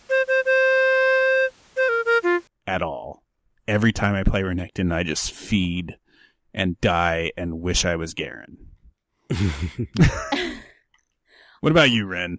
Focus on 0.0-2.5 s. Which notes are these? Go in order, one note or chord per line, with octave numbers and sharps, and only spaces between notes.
C5
C5
C5
C5
A#4
A#4
F4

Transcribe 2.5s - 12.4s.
at all. Every time I play Renekton, I just feed and die and wish I was Garen. what about you, Rin?